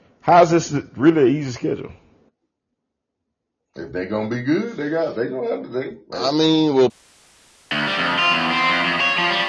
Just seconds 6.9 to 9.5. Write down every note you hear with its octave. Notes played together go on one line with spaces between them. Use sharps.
D2
G3
F2
F4
E2
C4
F2
F2
C#5
F3
G3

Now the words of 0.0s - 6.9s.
How's this really an easy schedule? If they gonna be good, they got, they gonna have to, they, I mean, well,